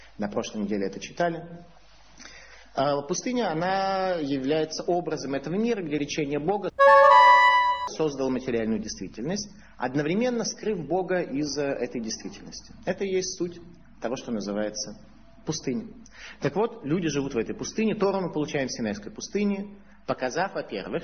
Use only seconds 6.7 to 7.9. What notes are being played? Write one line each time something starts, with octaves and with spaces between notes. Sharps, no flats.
C#5
A5
C#5
D5
B5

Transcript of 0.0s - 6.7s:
на прошлой неделе это читали. А пустыня, она является образом этого мира, где речение Бога